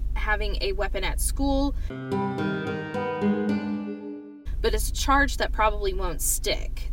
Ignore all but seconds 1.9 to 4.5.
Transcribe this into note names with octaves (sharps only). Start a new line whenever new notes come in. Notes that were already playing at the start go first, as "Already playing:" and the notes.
Already playing: C3
G3
D#3
D#3
B3
G#3
D4